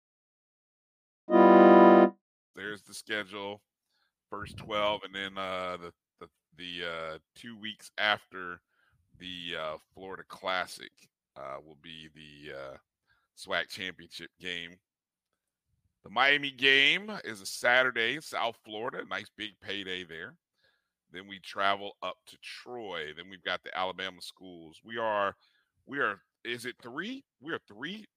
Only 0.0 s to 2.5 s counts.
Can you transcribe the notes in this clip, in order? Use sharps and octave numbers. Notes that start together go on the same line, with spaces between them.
G3 B3 E4 F4 D#5